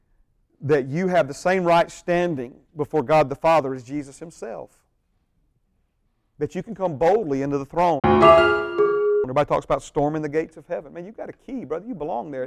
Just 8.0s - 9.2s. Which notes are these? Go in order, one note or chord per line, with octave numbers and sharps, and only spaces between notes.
D2
F4 G#4 E5 D6 F7
F6
G#4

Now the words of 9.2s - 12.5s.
Everybody talks about storming the gates of heaven. Man, you've got a key, brother. You belong there.